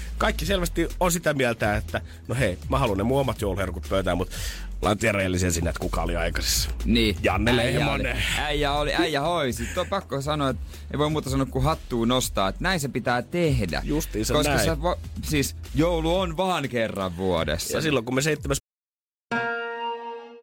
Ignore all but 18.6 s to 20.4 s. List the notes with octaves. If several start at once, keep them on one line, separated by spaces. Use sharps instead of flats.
A#3 A#5